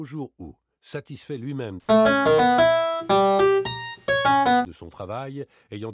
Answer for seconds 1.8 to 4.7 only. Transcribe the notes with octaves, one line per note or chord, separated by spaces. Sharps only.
A3
C#4
D#3
B3
E4
G3
G4
A#5
C#5
C#4
B3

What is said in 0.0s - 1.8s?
jour où, satisfait lui-même